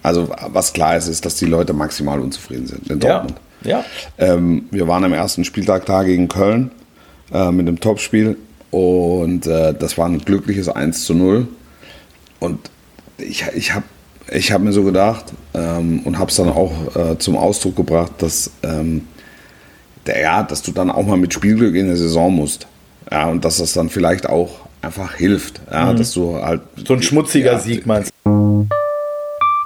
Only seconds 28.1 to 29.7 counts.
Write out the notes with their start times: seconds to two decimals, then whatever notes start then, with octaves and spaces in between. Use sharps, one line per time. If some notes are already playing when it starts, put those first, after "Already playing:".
28.26 G#2
28.71 D5
29.41 D6